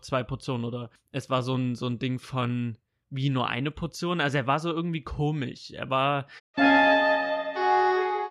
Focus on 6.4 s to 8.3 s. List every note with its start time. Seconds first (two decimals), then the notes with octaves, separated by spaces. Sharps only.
6.58 C#4 D#5 F5 G#5 A5
7.56 F#4 G#4